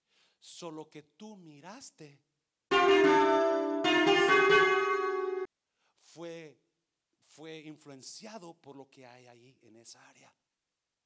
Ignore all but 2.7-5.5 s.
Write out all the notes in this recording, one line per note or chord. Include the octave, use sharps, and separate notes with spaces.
F4 G4
D#4 F4
D4 E4
D#4 F4
F4 G4
F#4 G#4
F#4 G#4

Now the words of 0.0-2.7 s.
Solo que tú miraste